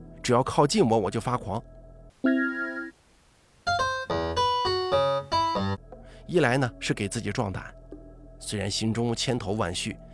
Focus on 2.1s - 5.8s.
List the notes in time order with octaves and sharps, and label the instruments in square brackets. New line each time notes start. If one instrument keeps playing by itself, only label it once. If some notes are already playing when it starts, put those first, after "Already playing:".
[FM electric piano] C4 E4 F6 G#6 A#6
[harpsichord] F5
C5
E2
B4
F#4
C#3
E4
G2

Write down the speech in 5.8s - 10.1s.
一来呢是给自己壮胆。虽然心中千头万绪，